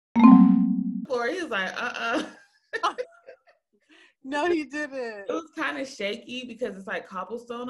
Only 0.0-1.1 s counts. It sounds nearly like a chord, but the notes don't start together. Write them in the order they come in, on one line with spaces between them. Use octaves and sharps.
A#3 A3 C4 G3 F#3